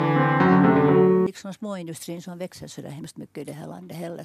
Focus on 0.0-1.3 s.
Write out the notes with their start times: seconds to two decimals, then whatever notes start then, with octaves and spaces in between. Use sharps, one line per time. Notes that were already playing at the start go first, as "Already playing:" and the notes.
Already playing: D3 E3
0.16 C4
0.40 F#2 F#3
0.52 D3
0.64 C3 A3
0.76 D3
0.88 F#3